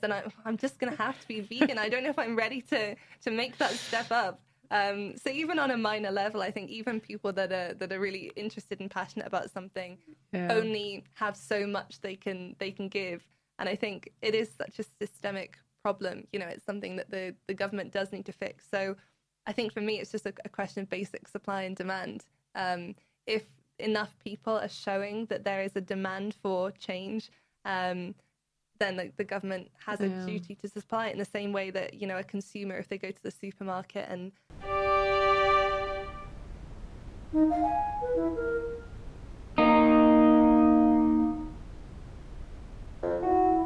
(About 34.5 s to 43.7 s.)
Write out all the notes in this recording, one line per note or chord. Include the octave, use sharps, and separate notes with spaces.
G4 D5
D#4
F5
G#5
B4
E4
A#4
A#3 D#4
F2
E4 F#4